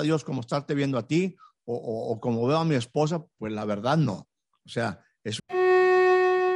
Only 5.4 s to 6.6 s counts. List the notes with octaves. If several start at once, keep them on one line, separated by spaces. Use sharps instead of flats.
F#4